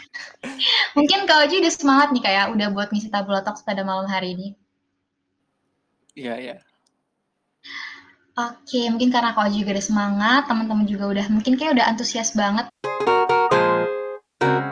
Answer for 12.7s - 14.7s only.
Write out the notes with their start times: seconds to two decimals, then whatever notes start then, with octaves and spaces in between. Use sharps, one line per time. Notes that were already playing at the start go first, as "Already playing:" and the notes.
12.84 G#4 C5
13.00 G#4
13.07 F#4 A#4
13.29 F#4 A#4
13.51 A#2 F3 G#3 G#4 C5
14.41 C#3 G#3 C4 F#4 A#4